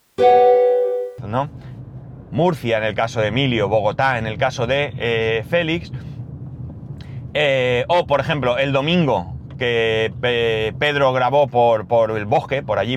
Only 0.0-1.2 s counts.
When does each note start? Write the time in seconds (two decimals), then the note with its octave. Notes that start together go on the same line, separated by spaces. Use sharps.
0.18 G4 B4 C#5 F#5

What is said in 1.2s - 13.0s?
¿no? Murcia en el caso de Emilio, Bogotá en el caso de eh, Félix, eh, o por ejemplo el domingo que eh, Pedro grabó por, por el bosque, por allí,